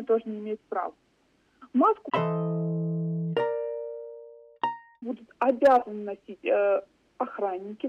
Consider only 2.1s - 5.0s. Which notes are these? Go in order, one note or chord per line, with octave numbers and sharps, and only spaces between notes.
E3 A4 C5 D#5 E5 B5
A#4 D5 A#5
A#5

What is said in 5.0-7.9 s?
будут обязаны носить э, охранники